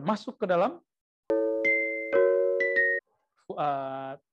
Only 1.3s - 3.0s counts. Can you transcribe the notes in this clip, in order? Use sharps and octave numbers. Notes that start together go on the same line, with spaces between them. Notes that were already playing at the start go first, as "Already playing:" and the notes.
Already playing: E4 A4 C#5
C7
F#4 A#4 C#5
B6
A#6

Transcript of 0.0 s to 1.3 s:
masuk ke dalam